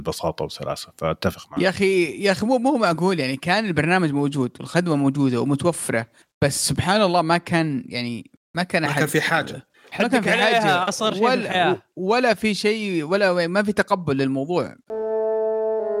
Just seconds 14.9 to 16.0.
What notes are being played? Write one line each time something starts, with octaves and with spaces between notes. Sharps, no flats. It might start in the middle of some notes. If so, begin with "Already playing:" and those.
Already playing: A3
G#3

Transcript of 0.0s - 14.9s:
بساطة وسلاسة. فأتفق معك. يا أخي يا أخي مو مو معقول. يعني كان البرنامج موجود والخدمه موجودة ومتوفرة بس سبحان الله ما كان يعني ما كان ما أحد كان في حاجة. ما كان حدك في عليها أصغر شيء ولا ولا في شيء ولا ما في تقبل للموضوع